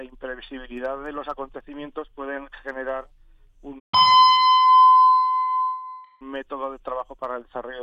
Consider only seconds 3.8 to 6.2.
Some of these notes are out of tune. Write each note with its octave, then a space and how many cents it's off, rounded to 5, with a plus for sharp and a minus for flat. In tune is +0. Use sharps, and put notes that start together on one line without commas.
C6 -40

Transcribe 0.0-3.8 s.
imprevisibilidad de los acontecimientos pueden generar un